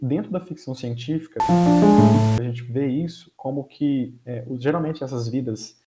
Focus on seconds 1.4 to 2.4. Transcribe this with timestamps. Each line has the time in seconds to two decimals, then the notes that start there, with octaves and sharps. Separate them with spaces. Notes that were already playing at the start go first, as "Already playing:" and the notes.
Already playing: A5
1.49 F3
1.66 D4
1.82 G#3
1.98 A2
2.15 A2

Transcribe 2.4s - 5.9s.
a gente vê isso como que é, geralmente essas vidas